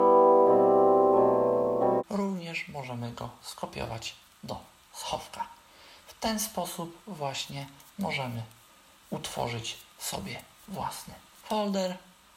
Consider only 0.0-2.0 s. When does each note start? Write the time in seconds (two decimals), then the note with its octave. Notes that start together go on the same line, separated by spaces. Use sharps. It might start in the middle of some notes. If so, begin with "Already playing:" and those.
Already playing: G3 B3 E4 G4
0.46 B2 G3 C4
1.13 B2 F#3 A3
1.80 B2 G3 C4 F#4